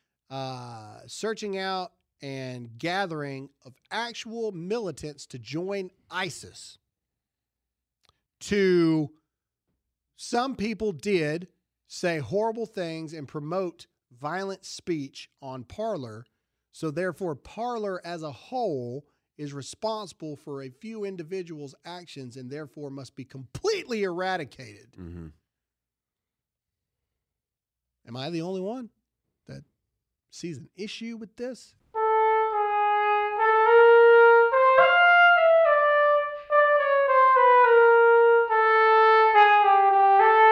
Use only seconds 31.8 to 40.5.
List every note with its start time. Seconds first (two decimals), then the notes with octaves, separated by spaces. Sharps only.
31.96 A4
32.52 G#4
33.38 A4
33.66 A#4
34.52 C5
34.80 F5
35.37 E5
35.66 D5
36.51 D5
36.79 C#5
37.08 C5
37.36 B4
37.64 A#4
38.50 A4
39.34 G#4
39.63 G4
39.91 G4
40.20 A4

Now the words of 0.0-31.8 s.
uh, searching out, and gathering of actual militants to join ISIS. To some people did say horrible things and promote violent speech on Parler. So, therefore, Parler as a whole is responsible for a few individuals' actions and therefore must be completely eradicated. Mm-hmm. Am I the only one that sees an issue with this?